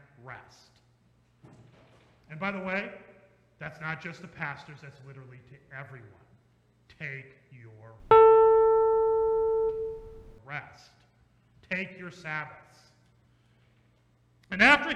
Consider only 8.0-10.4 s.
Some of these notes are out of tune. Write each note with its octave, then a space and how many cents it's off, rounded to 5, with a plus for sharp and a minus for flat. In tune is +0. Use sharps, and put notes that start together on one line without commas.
A4 +20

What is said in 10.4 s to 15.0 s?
rest, take your Sabbaths. And after